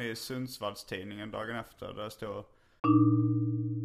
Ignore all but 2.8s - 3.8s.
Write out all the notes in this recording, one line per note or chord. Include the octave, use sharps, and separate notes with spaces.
A#2 D4 D#4